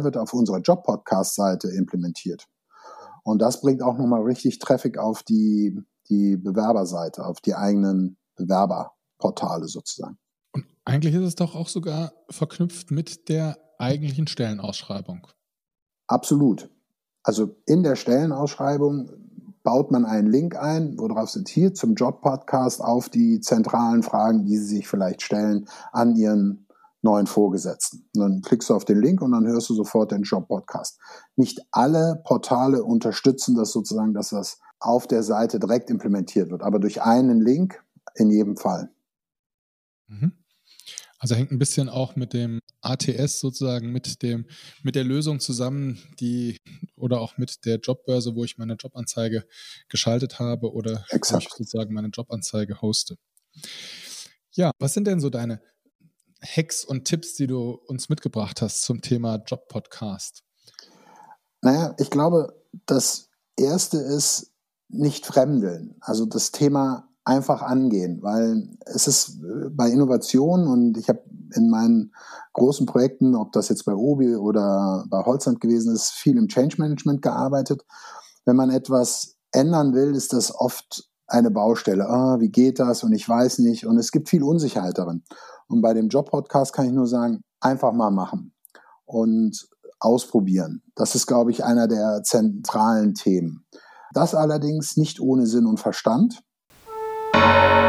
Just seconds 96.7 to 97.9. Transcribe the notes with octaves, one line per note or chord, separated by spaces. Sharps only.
A4
F#1 C#5